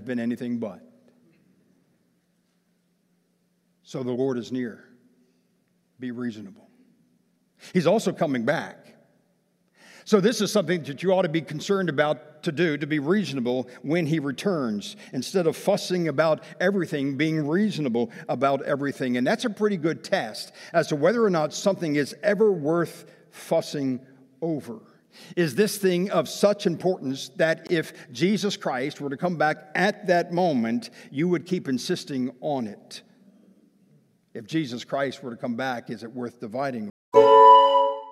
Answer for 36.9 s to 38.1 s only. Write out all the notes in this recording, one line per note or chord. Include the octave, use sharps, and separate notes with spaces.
C#4 A4 C#5 B5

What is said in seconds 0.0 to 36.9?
been anything but. So the Lord is near. Be reasonable. He's also coming back. So, this is something that you ought to be concerned about to do, to be reasonable when he returns, instead of fussing about everything, being reasonable about everything. And that's a pretty good test as to whether or not something is ever worth fussing over. Is this thing of such importance that if Jesus Christ were to come back at that moment, you would keep insisting on it? If Jesus Christ were to come back, is it worth dividing